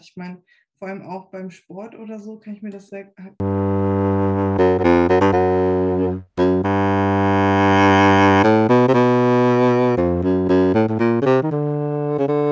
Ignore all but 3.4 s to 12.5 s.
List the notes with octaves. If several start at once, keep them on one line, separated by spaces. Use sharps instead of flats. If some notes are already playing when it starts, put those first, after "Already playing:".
Already playing: G2
F#2
F#2
F2
F#2
G2
F#2
F#2
G2
A2
B2
C3
B2
F2
F#2
F#2
A2
A2
A#2
C#3
C3
D#3
D3
C#3
D3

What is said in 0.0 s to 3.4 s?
Ich meine, vor allem auch beim Sport oder so kann ich mir das sehr,